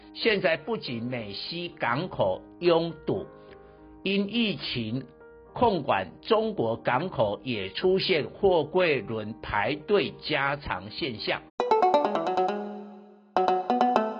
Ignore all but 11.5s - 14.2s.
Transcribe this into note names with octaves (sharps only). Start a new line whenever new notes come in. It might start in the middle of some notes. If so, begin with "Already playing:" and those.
B4
A4
F#4
D4
G#3
E3
F#3
F#3
G#3
F#3
F#3
B3
B3
A3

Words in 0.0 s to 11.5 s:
现在不仅美西港口拥堵，因疫情控管中国港口也出现货柜轮排队加长现象，